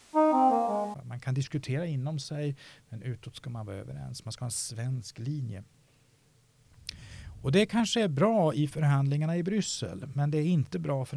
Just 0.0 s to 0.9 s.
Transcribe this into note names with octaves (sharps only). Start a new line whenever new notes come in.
D#4
C4
A#3
G#3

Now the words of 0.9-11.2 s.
Va? Man kan diskutera inom sig men utåt ska man vara överens. Man ska ha en svensk linje. Och det kanske är bra i förhandlingarna i Bryssel men det är inte bra för